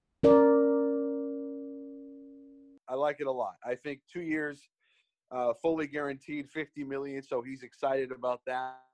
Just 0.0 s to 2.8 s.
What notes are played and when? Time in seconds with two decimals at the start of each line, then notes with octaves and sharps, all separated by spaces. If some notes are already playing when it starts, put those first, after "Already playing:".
0.23 C#4 A#4 D5